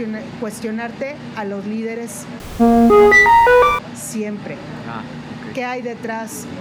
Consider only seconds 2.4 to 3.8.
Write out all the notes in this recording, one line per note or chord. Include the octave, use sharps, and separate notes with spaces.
A#3
G#4
B6
A#5
B4
D6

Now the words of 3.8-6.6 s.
siempre. Ah, ¿Qué hay detrás?